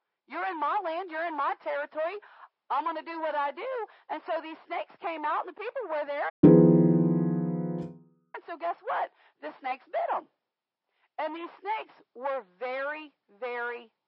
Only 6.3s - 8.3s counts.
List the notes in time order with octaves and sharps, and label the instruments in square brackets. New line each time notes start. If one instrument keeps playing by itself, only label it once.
[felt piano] D#3 F3 B3 E4 G#4 B4